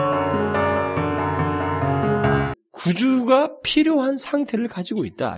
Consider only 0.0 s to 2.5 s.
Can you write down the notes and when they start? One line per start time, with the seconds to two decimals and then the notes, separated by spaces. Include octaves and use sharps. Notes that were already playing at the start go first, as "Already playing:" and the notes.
Already playing: D3 C#5
0.12 F#2
0.33 G#3
0.54 F#2 D5
0.76 F#2
0.97 D3
1.18 F#2
1.39 D3
1.60 F#2
1.81 C#3
2.03 G#3
2.24 C#2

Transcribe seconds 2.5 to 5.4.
구주가 필요한 상태를 가지고 있다.